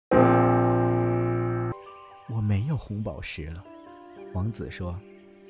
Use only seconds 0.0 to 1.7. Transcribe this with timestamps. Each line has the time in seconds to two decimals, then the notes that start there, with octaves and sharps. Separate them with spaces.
0.11 A#1 A#2 F3 C4